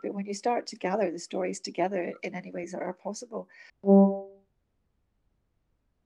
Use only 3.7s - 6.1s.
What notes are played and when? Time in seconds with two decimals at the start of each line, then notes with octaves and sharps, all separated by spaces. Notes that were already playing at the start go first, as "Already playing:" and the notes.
3.86 G3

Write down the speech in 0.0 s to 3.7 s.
But when you start to gather the stories together in any ways that are possible,